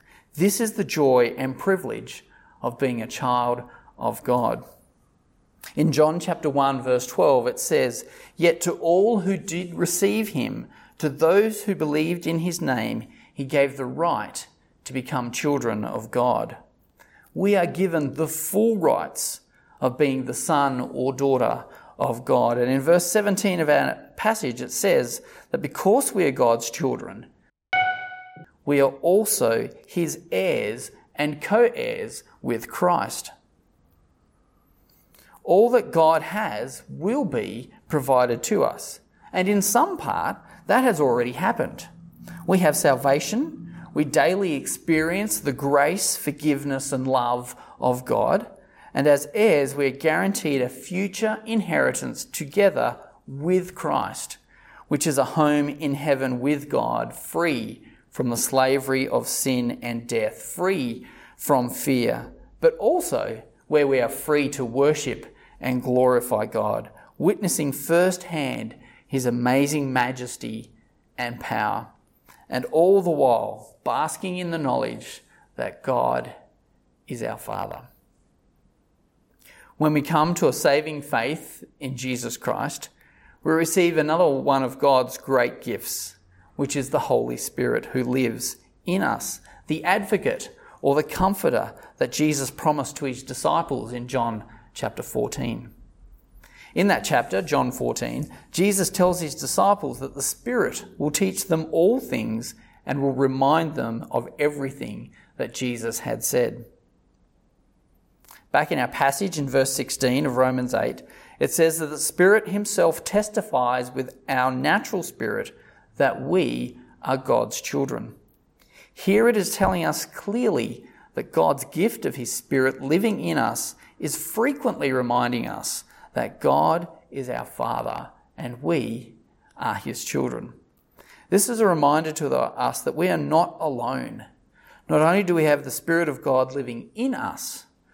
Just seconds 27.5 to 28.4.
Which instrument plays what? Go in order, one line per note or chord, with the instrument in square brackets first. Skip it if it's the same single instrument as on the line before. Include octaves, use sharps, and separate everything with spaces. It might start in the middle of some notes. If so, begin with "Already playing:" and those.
[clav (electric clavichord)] F#5